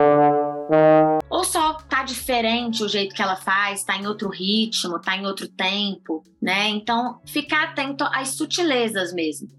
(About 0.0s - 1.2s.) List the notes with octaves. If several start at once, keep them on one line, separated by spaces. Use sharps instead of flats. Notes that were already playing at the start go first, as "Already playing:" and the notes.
Already playing: D3
D#3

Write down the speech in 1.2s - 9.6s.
Ou só tá diferente o jeito que ela faz, tá em outro ritmo, tá em outro tempo, né? Então, ficar atento às sutilezas mesmo.